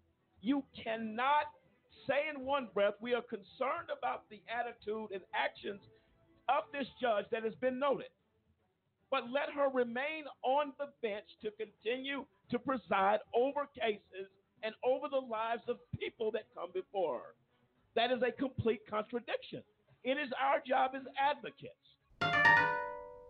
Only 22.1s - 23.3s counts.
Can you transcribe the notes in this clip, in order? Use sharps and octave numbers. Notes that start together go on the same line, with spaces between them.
F5
D5
A#5
B4